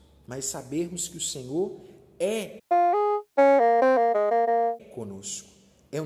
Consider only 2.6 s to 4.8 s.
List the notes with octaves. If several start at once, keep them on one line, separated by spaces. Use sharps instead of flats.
F4
G#4
C#4
A#3
C4
A#3
G#3
A#3
A#3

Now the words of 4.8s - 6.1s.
conosco, é o